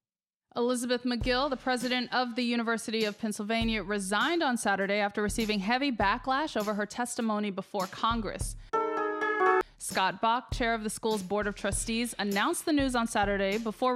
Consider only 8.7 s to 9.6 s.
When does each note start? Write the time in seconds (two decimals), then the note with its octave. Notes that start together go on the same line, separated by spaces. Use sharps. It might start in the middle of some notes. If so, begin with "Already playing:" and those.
8.73 G#3 D#4 A4
8.97 G#4
9.21 G#4
9.40 F#4
9.46 G#4